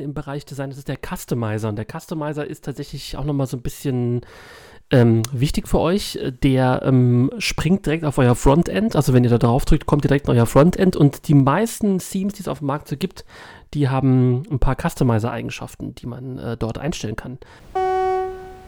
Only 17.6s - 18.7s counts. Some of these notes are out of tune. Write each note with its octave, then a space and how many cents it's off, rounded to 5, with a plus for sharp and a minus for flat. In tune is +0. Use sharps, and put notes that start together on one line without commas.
F#4 +20